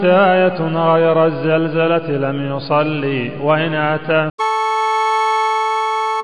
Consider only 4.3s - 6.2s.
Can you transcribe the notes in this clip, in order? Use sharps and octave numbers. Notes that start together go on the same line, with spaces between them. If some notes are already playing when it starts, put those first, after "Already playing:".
A4 C#6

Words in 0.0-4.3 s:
آية غير الزلزلة لم يصلي وإن أتى